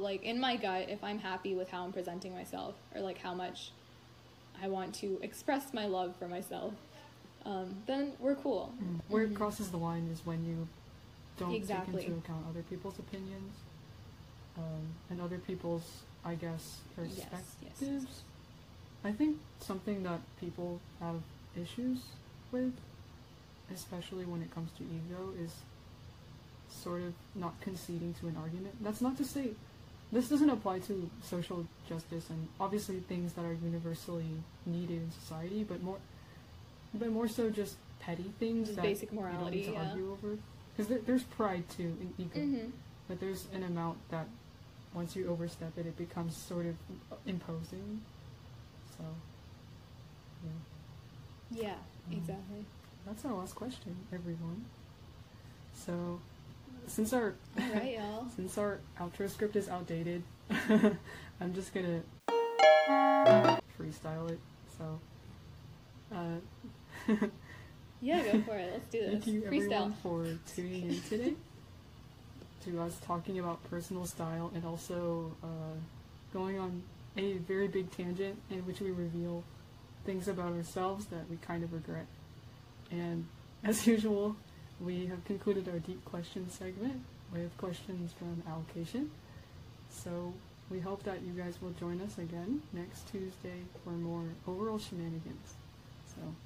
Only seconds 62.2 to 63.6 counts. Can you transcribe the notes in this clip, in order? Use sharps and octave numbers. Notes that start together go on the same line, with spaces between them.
A#4
D#5 G5
C#4
B2 G#3 C#4 E5
E4 A#5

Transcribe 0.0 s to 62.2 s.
like in my gut if i'm happy with how i'm presenting myself or like how much i want to express my love for myself um, then we're cool. Where it crosses the line is when you don't Exactly. take into account other people's opinions um, and other people's, I guess, Yes, yes, perspectives. yes. I think something that people have issues with, especially when it comes to ego, is sort of not conceding to an argument. That's not to say this doesn't apply to social justice and obviously things that are universally needed in society, but more, but more so just petty things Just that basic you don't morality, need to yeah. argue over. Because there, there's pride too in ego, Mm-hmm. but there's an amount that once you overstep it, it becomes sort of imposing. So, yeah. Yeah, Mhm. exactly. That's our last question, everyone. So, since our right, y'all. since our outro script is outdated, I'm just gonna